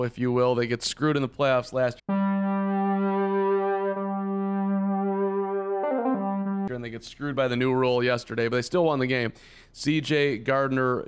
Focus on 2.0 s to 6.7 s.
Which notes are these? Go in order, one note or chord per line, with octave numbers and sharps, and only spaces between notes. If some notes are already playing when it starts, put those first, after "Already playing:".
G3
G3
D4
C4
A#3
C4
G3
G3